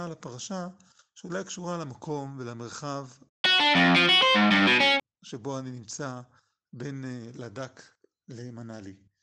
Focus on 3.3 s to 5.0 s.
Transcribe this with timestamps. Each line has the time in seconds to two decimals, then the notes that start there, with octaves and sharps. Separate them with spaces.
3.45 F#4
3.60 D4
3.75 F2
3.96 F3
4.09 F#4
4.22 C5
4.35 G#2
4.51 G2
4.67 B2
4.81 C#4